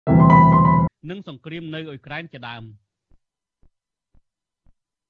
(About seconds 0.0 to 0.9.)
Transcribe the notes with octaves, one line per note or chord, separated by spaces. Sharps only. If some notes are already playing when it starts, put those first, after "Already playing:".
E1 D2 C3 E3 G3 E5
C6
B5
C6
B5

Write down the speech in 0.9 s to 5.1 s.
និងសង្គ្រាមនៅអ៊ុយក្រែនជាដើម